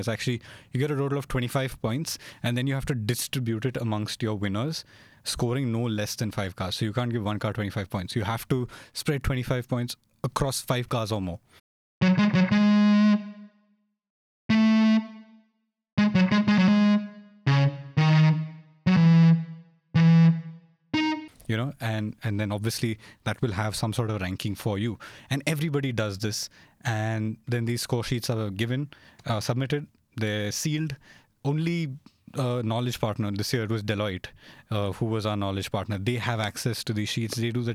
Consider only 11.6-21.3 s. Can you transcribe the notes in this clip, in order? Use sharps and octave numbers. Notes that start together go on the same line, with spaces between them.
F#3
G#3
F#3
G#3
A3
G#3
F#3
G#3
G#3
F#3
G#3
C#3
D#3
F#3
E3
E3
D#4